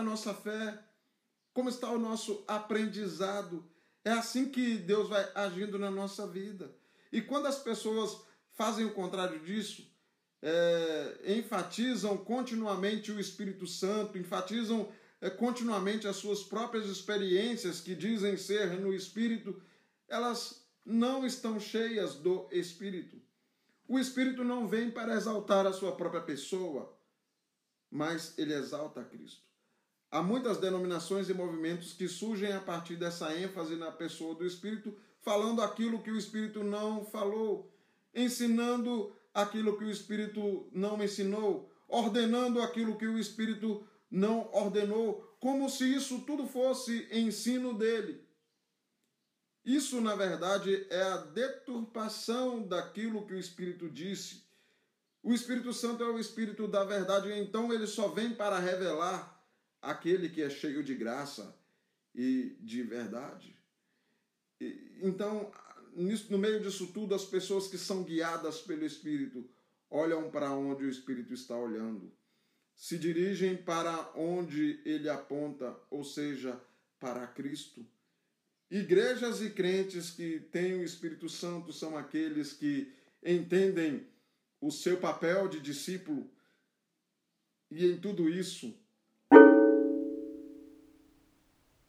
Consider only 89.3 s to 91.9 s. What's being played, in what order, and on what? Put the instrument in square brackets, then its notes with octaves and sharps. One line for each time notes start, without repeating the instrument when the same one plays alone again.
[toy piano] C#4 D#4 E4 G#4 A4 C#5